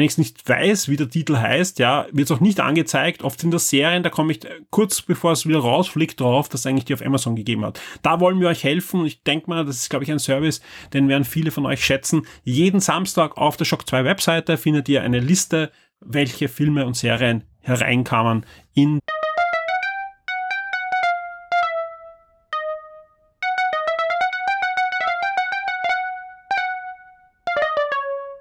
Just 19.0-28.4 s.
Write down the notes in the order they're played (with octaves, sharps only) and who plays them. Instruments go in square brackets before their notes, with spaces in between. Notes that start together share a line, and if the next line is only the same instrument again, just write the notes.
[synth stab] D#5
D#5
F5
E5
F#5
G5
F#5
G5
F#5
F#5
F5
F5
E5
D#5
F#5
F#5
D#5
E5
E5
F5
F#5
F#5
G5
F#5
F#5
F#5
E5
F5
G5
F#5
G5
F#5
F5
F#5
G5
F#5
F5
D5
D#5
D5
C#5